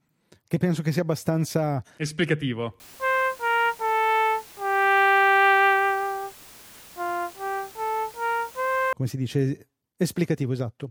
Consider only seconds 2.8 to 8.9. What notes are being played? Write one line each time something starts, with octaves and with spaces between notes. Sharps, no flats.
C5
A#4
A4
G4
F4
G4
A4
A#4
C5